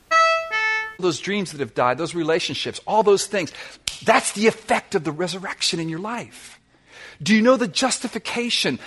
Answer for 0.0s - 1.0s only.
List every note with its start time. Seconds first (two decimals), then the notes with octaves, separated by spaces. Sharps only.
0.11 E5
0.52 A4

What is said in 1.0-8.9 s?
those dreams that have died, those relationships, all those things. That's the effect of the resurrection in your life. Do you know the justification